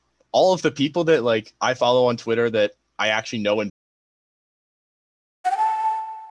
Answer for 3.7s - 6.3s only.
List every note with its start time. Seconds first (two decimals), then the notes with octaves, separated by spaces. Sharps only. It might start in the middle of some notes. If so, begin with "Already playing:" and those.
5.45 F#5
5.51 G5
5.57 A5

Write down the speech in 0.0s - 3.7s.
all of the people that like I follow on Twitter that I actually know in